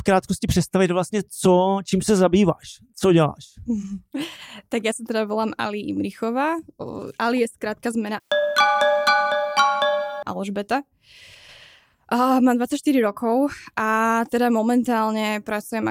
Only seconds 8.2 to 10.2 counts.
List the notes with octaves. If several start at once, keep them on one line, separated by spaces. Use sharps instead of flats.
D5
G#5 D6 F#6
D5
G#5 D6 F#6
D5
G#5 C#6 F6
D5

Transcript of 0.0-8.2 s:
v krátkosti představit vlastně, co, čím se zabýváš, co děláš. tak ja sa teda volám Ali Imrichová. Ali je skrátka zmena